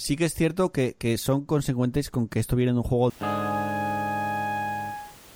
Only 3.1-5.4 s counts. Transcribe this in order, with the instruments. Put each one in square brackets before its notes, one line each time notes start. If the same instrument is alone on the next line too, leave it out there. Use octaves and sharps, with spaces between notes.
[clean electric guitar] G#2 D3 G#4 [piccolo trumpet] G#5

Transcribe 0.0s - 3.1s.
Sí que es cierto que, que son consecuentes con que esto viene de un juego